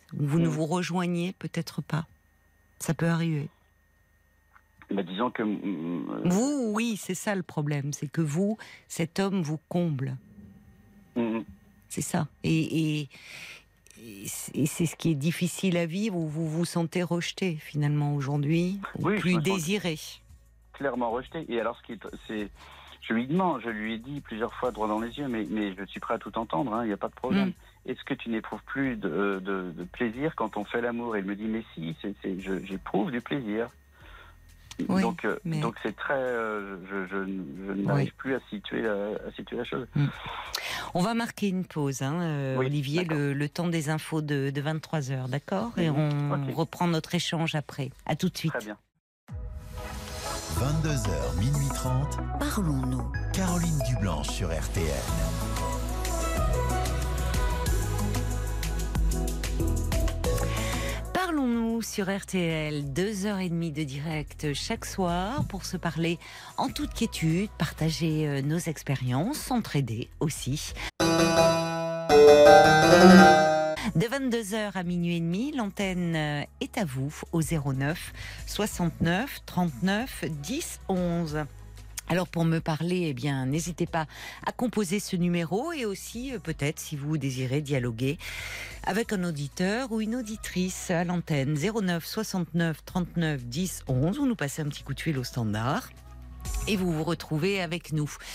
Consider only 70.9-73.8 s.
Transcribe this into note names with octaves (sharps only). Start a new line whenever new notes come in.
E3
E3
E3
D3
D3
D#3
D#3
E3
F3
F#3
F3
D#3